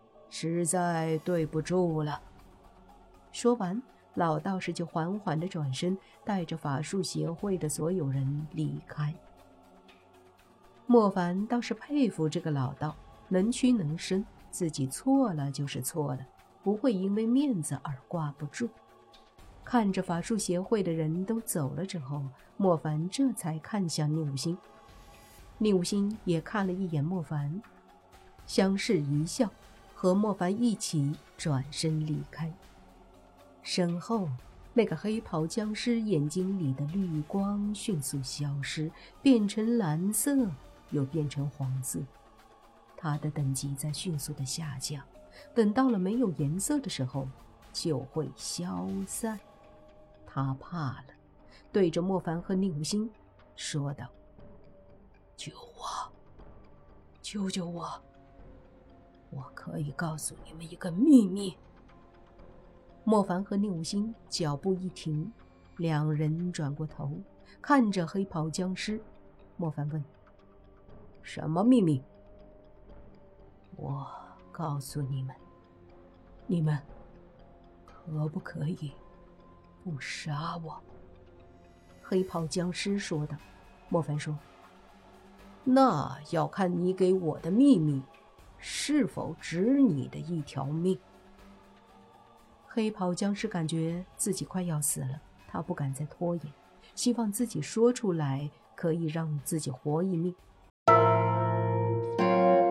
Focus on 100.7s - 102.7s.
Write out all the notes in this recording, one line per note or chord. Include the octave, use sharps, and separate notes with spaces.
A2 F3 A#4 E5
F#3 C4 F4 C#5 F5